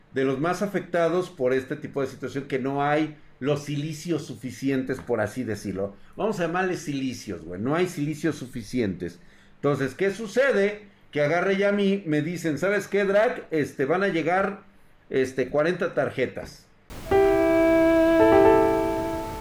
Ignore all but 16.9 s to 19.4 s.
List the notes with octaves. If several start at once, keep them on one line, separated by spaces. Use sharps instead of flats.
E4 G4
A4
G4
A4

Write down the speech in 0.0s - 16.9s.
de los más afectados por este tipo de situación que no hay los silicios suficientes, por así decirlo. Vamos a llamarle silicios, güey. No hay silicios suficientes. Entonces, ¿qué sucede? Que agarre ya a mí, me dicen, ¿sabes qué, Drag? Este, van a llegar este, 40 tarjetas.